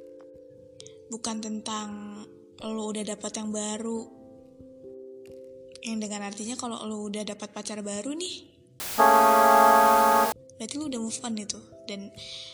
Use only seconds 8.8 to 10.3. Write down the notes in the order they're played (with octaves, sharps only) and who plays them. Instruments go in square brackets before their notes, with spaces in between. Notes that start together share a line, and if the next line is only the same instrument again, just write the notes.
[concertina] A3 A#3 C#4 G#4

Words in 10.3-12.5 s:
berarti lo udah move on itu. Dan